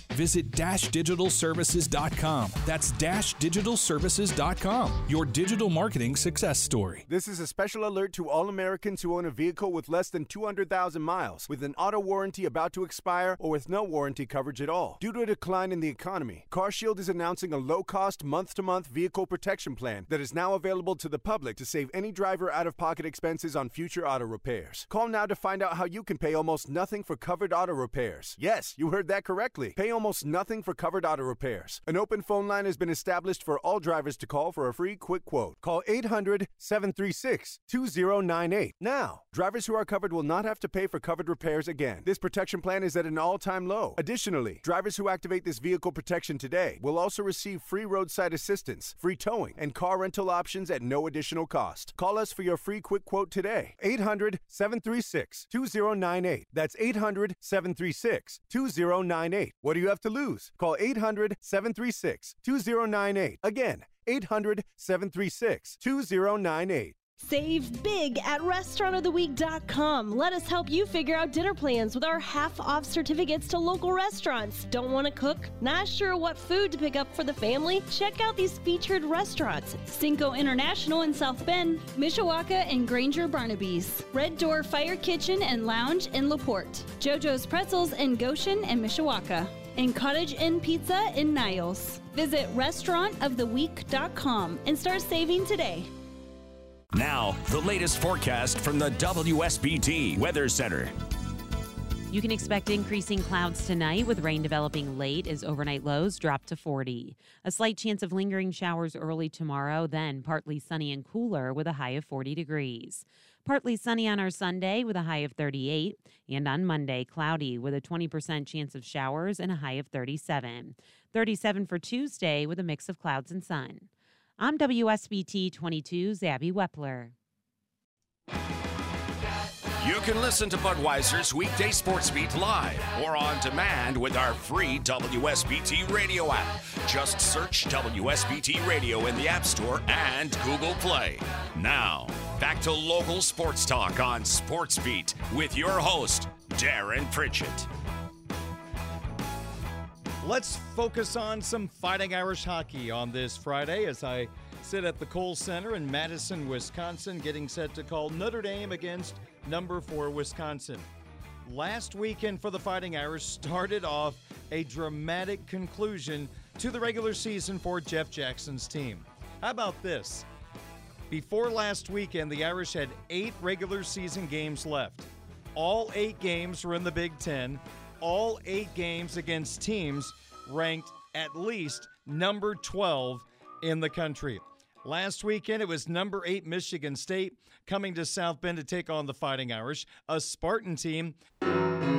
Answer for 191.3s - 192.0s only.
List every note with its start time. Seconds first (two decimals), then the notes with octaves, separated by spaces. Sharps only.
191.42 F#2 E3 F#3
191.81 C#3 E3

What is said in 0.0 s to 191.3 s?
Visit dashdigitalservices.com. That's dashdigitalservices.com, your digital marketing success story. This is a special alert to all Americans who own a vehicle with less than 200,000 miles, with an auto warranty about to expire, or with no warranty coverage at all. Due to a decline in the economy, CarShield is announcing a low cost month to month vehicle Protection Plan that is now available to the public to save any driver out of pocket expenses on future auto repairs. Call now to find out how you can pay almost nothing for covered auto repairs. Yes, you heard that correctly. Pay almost nothing for covered auto repairs. An open phone line has been established for all drivers to call for a free quick quote. Call 800 736 2098. Now, drivers who are covered will not have to pay for covered repairs again. This protection plan is at an all time low. Additionally, drivers who activate this vehicle protection today will also receive free roadside assistance, free towing, and car rental options at no additional cost. Call us for your free quick quote today. 800 736 2098. That's 800 736 2098. What do you have to lose? Call 800 736 2098. Again, 800 736 2098. Save big at restaurantoftheweek.com. Let us help you figure out dinner plans with our half off certificates to local restaurants. Don't want to cook? Not sure what food to pick up for the family? Check out these featured restaurants Cinco International in South Bend, Mishawaka and Granger Barnaby's, Red Door Fire Kitchen and Lounge in LaPorte, JoJo's Pretzels in Goshen and Mishawaka, and Cottage Inn Pizza in Niles. Visit restaurantoftheweek.com and start saving today. Now, the latest forecast from the WSBT Weather Center. You can expect increasing clouds tonight with rain developing late as overnight lows drop to 40. A slight chance of lingering showers early tomorrow, then partly sunny and cooler with a high of 40 degrees. Partly sunny on our Sunday with a high of 38, and on Monday, cloudy with a 20% chance of showers and a high of 37. 37 for Tuesday with a mix of clouds and sun. I'm WSBT 22's Abby Wepler. You can listen to Budweiser's weekday sports beat live or on demand with our free WSBT radio app. Just search WSBT Radio in the App Store and Google Play. Now, back to local sports talk on Sports Beat with your host, Darren Pritchett. Let's focus on some Fighting Irish hockey on this Friday as I sit at the Kohl Center in Madison, Wisconsin, getting set to call Notre Dame against number four Wisconsin. Last weekend for the Fighting Irish started off a dramatic conclusion to the regular season for Jeff Jackson's team. How about this? Before last weekend, the Irish had eight regular season games left. All eight games were in the Big Ten. All eight games against teams ranked at least number 12 in the country. Last weekend, it was number eight Michigan State coming to South Bend to take on the Fighting Irish, a Spartan team